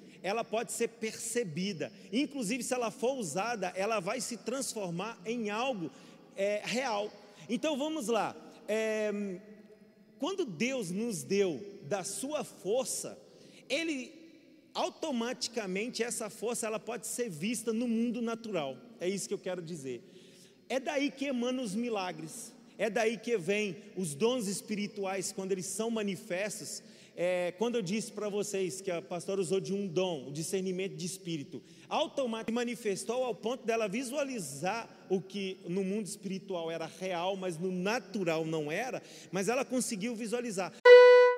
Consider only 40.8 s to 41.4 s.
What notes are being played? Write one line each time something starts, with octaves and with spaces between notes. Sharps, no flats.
B4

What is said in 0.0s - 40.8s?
ela pode ser percebida. Inclusive, se ela for usada, ela vai se transformar em algo é, real. Então vamos lá. É, quando Deus nos deu da sua força, ele automaticamente essa força ela pode ser vista no mundo natural. É isso que eu quero dizer. É daí que emanam os milagres. É daí que vem os dons espirituais quando eles são manifestos. É, quando eu disse para vocês que a pastora usou de um dom, o discernimento de espírito, automaticamente manifestou ao ponto dela visualizar o que no mundo espiritual era real, mas no natural não era, mas ela conseguiu visualizar.